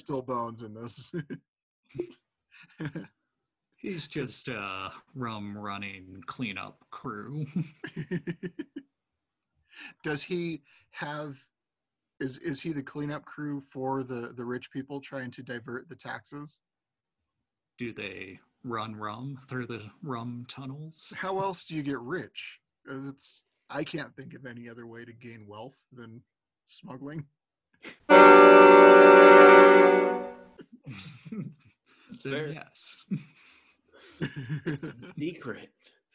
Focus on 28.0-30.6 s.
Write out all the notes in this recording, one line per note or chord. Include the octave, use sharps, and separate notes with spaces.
F#3 G3 B3 D4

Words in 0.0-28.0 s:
still bones in this. He's just a rum running cleanup crew. Does he have is is he the cleanup crew for the the rich people trying to divert the taxes? Do they run rum through the rum tunnels? How else do you get rich? 'Cause it's I can't think of any other way to gain wealth than smuggling.